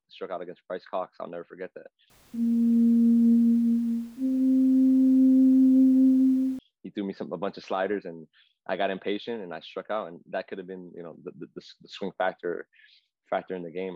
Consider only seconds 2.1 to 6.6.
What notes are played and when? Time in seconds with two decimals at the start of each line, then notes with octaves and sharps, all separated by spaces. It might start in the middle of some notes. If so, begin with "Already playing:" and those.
2.34 A#3
4.19 C4